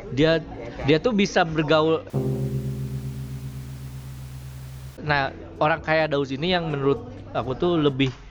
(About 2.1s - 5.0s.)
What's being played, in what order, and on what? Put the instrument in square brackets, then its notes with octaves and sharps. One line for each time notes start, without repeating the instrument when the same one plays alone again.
[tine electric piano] C#2 C3